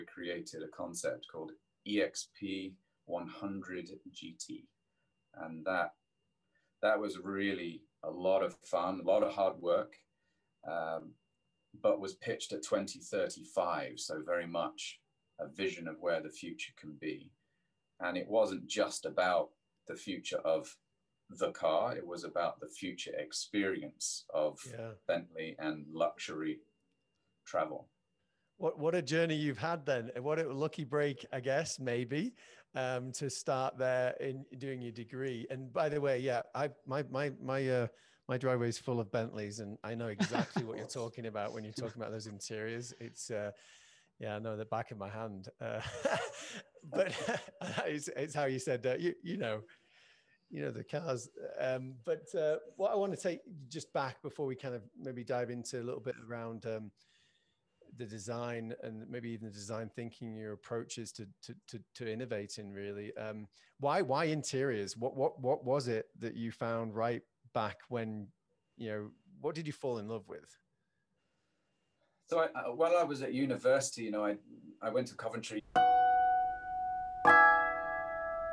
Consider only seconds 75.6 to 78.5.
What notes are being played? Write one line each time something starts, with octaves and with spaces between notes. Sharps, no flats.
F#5
E5 G#5 D6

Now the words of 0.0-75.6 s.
created a concept called EXP 100 GT. And that, that was really a lot of fun, a lot of hard work, um, but was pitched at 2035. So very much a vision of where the future can be. And it wasn't just about the future of the car. It was about the future experience of yeah. Bentley and luxury travel. What what a journey you've had then. What a lucky break, I guess, maybe, um, to start there in doing your degree. And by the way, yeah, I my my my uh, my driveway is full of Bentleys, and I know exactly what you're talking about when you're talking about those interiors. It's uh, yeah, I know the back of my hand. Uh, but it's, it's, how you said that. You you know, you know the cars. Um, but uh, what I want to take just back before we kind of maybe dive into a little bit around um, the design and maybe even the design thinking, your approaches to to to, to innovating. Really, um, why why interiors? What what what was it that you found right back when you know? What did you fall in love with? So I, while I was at university, you know, I, I went to Coventry